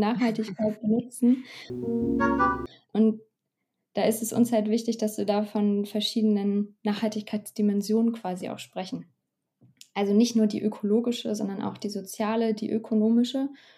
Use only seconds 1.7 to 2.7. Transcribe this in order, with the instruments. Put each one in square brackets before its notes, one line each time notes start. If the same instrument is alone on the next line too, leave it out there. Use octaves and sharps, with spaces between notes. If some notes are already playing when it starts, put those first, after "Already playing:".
Already playing: [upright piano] B2
A#3
C#2
[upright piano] C#2 [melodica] A#4 C#5
[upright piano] B2 [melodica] G4 B4